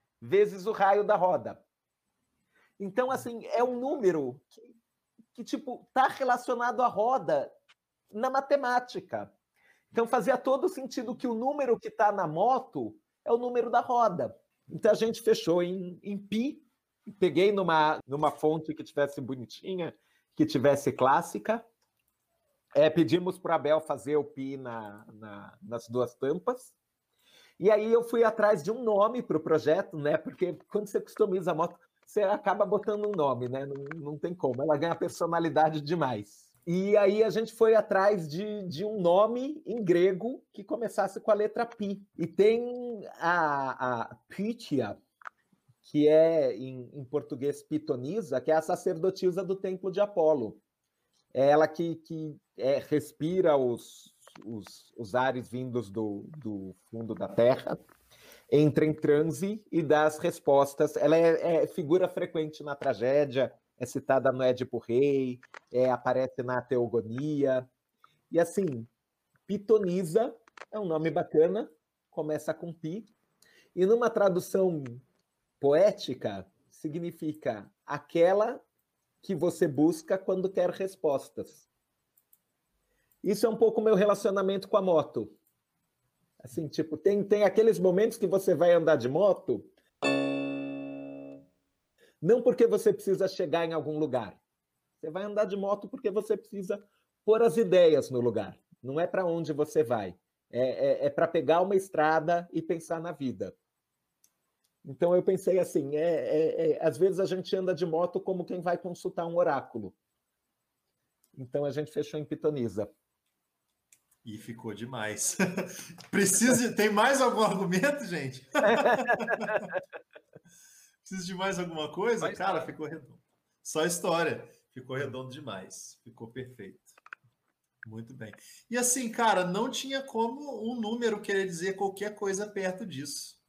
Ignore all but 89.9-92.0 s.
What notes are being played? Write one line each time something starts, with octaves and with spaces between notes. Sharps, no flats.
C#2 A5 C#6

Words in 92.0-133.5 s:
não porque você precisa chegar em algum lugar, você vai andar de moto porque você precisa pôr as ideias no lugar. Não é para onde você vai. É, é, é para pegar uma estrada e pensar na vida. Então eu pensei assim: é, é, é, às vezes a gente anda de moto como quem vai consultar um oráculo. Então a gente fechou em Pitoniza. E ficou demais. Precisa. Tem mais algum argumento, gente? Precisa de mais alguma coisa? Cara, ficou redondo. Só história. Ficou redondo demais. Ficou perfeito. Muito bem. E assim, cara, não tinha como um número querer dizer qualquer coisa perto disso.